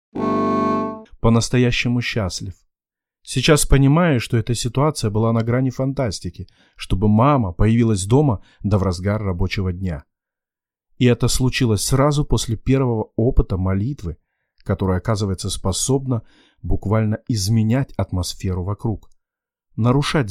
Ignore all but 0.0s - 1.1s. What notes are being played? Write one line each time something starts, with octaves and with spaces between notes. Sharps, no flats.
G1 A3